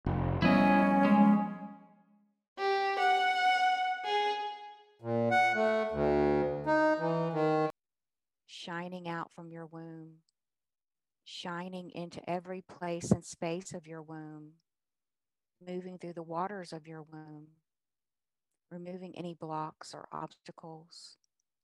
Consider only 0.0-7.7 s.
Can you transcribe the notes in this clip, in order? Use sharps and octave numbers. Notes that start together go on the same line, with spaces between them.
F1
F3 G3 B3 C#4 E4 D#5
G#3
G4
F#5
G#4
A#2
F#5
A3
D2
D#4
E3
D#3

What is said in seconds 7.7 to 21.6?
shining out from your womb, shining into every place and space of your womb, moving through the waters of your womb, removing any blocks or obstacles,